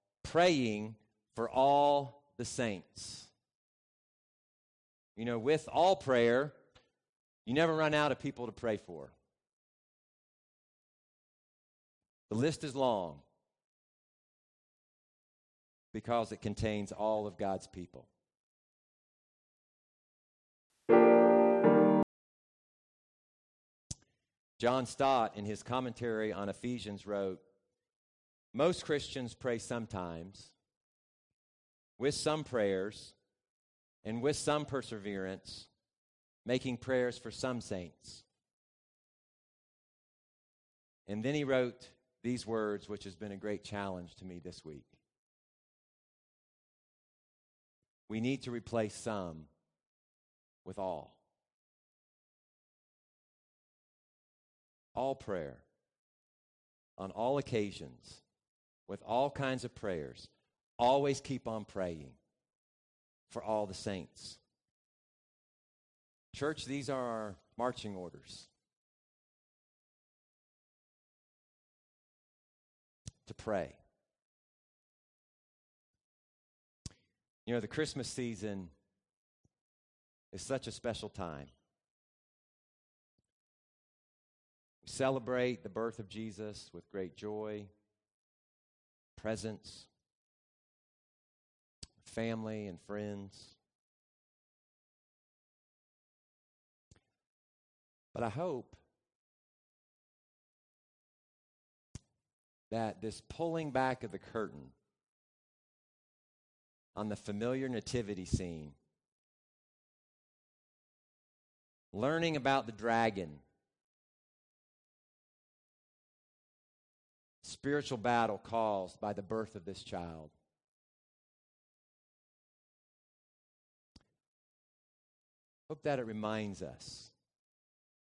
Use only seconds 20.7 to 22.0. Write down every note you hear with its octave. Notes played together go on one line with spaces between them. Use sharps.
F3 A#3 D4 G4
D#3 G3 A#3